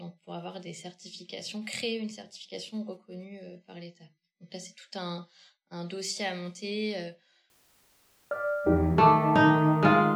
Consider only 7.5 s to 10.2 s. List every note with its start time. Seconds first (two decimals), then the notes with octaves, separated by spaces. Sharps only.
8.31 D5 F6
8.66 E2 D#4 G4
8.98 D#3 A3 A5 D6
9.36 D#4
9.83 G#3 F4